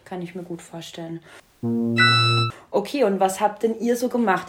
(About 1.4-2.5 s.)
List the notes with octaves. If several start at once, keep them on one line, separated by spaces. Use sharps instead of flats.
A#2
E6 F#6 B6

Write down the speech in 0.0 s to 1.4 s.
Kann ich mir gut vorstellen.